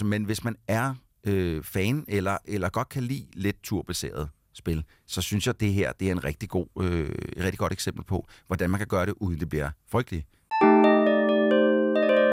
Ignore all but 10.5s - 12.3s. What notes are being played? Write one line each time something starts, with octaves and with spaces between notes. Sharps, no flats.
A5
A3 D#4 G4 G5
D#5
D5
D5
C5
D#5
D5
C5
D5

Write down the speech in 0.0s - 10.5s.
Ja. Men hvis man er øh, fan, eller, eller godt kan lide lidt turbaseret spil, så synes jeg, at det her det er en rigtig, god, øh, et rigtig godt eksempel på, hvordan man kan gøre det, uden det bliver frygtelig